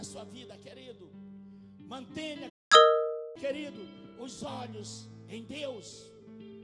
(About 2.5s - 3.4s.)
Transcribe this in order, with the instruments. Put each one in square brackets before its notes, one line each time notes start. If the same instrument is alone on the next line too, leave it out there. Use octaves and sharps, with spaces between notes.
[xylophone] A#4 D#5 D#6 E6 G#6